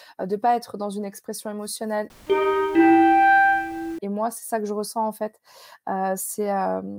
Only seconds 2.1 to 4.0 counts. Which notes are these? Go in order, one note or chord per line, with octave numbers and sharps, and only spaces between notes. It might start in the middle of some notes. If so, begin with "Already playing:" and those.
D#4 G4
E4 G5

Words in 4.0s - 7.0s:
Et moi, c'est ça que je ressens en fait. Euh, c'est euh,